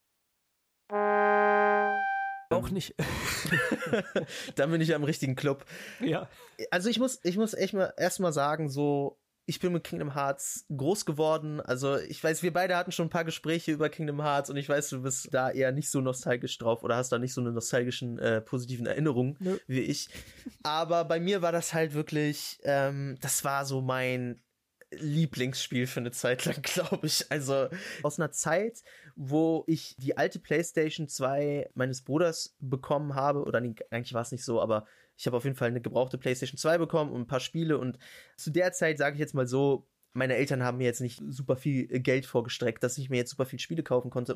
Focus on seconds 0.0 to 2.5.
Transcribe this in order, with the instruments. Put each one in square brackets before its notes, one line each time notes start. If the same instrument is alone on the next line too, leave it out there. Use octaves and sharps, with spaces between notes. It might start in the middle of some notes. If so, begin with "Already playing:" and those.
[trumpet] G#3 [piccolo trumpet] G5